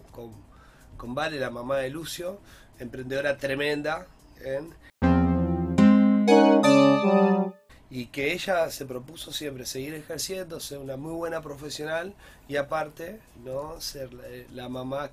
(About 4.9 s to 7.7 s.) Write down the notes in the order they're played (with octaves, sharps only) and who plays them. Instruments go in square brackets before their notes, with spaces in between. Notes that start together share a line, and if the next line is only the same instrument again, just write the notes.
[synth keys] E2 F3 C4
[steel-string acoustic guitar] G#3 [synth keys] C4
[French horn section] C#4 D#4 A#4 [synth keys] F#5 G#5
[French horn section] C#3 C#4 [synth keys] D5 A5 D#6
[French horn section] F#3 G3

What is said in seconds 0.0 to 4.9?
con, con Vale, la mamá de Lucio, emprendedora tremenda, bien,